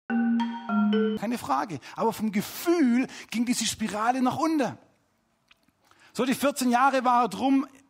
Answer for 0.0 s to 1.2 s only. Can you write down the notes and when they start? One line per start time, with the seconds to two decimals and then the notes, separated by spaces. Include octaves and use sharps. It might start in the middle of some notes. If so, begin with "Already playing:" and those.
0.10 A#3
0.40 A#5
0.69 G#3
0.93 A4